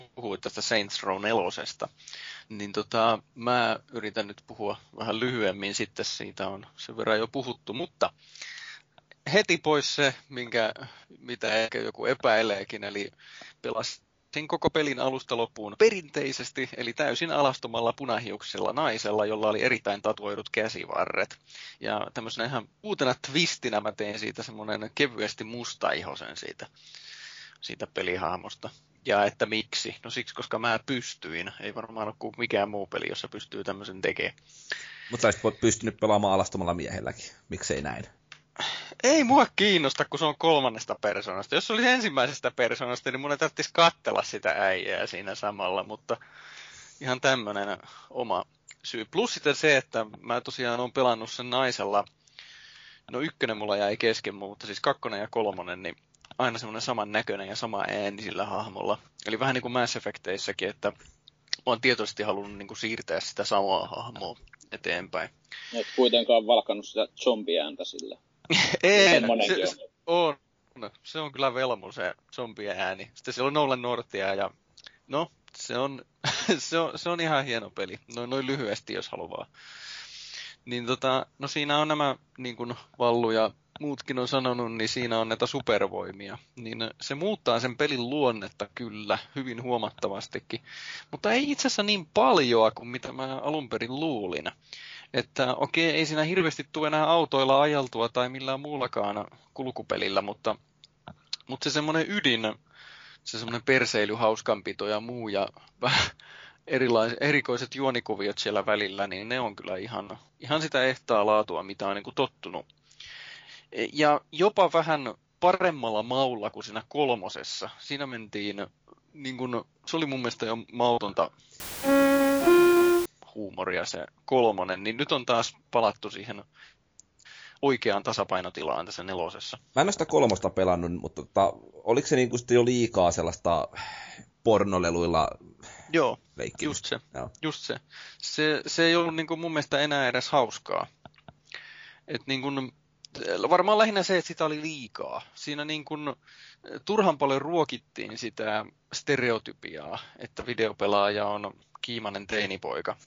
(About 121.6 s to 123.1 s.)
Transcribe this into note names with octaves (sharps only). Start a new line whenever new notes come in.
C#4
F4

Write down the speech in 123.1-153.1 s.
huumoria se kolmonen, niin nyt on taas palattu siihen oikeaan tasapainotilaan tässä nelosessa. Mä en ole sitä kolmosta pelannut, mutta tota, oliko se niinku jo liikaa sellaista pornoleluilla Joo, just se. Joo. Just se. se. Se ei ollut niinku mun mielestä enää edes hauskaa. Et niinku, varmaan lähinnä se, että sitä oli liikaa. Siinä niin kuin turhan paljon ruokittiin sitä stereotypiaa, että videopelaaja on kiimainen teinipoika.